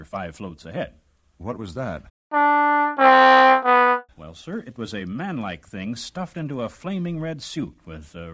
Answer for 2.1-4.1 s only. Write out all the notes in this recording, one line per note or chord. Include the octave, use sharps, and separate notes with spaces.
D4
C4
B3